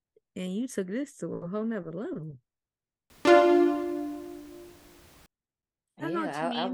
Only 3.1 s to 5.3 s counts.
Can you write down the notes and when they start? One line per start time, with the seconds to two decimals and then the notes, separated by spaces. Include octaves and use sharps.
3.25 D4 F4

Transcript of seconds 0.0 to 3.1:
and you took this to a whole nother level.